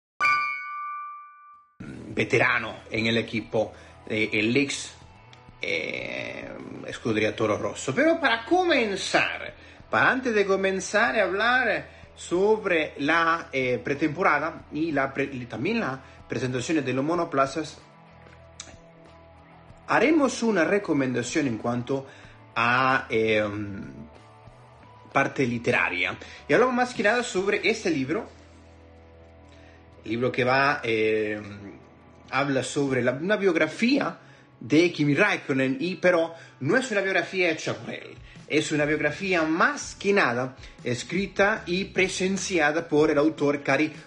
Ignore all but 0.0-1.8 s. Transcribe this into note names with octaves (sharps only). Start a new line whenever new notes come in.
D6 F#6 C#7 D7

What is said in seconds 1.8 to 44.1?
veterano en el equipo del ex eh, Escudería Toro Rosso. Pero para comenzar, para antes de comenzar a hablar sobre la eh, pretemporada y, la pre- y también la presentación de los monoplazas, haremos una recomendación en cuanto a em, parte literaria. Y hablamos más que nada sobre este libro, libro que va, eh, habla sobre la- una biografía de Kimi Raikkonen, y, pero no es una biografía hecha por es una biografía más que nada escrita y presenciada por el autor Kari